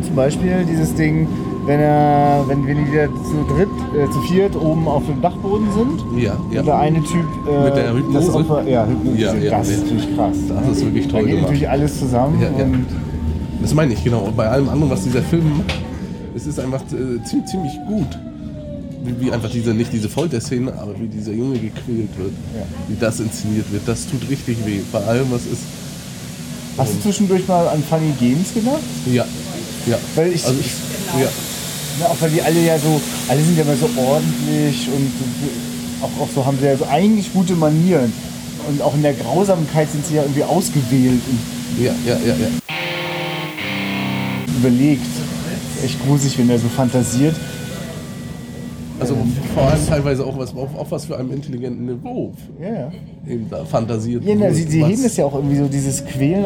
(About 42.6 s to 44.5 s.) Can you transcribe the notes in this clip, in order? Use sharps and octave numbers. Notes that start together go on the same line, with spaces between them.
D#3 F3
G2 C3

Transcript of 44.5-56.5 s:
überlegt. Echt gruselig, wenn er so fantasiert. Also vor allem teilweise auch was, auf, auf was für einem intelligenten Niveau Ja, ja. eben da fantasiert Ja, na, sie, sie heben es ja auch irgendwie so, dieses Quälen